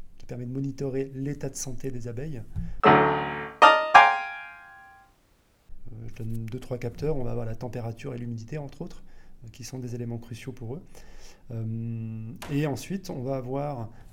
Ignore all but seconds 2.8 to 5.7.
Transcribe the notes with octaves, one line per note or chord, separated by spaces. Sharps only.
A1 D2 F#3 A3 E6
D#5 A5 A#5 D6 D#6 F6
F5 G5 G#5 A#5 C6 D6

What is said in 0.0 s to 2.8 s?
qui permet de monitorer l'état de santé des abeilles.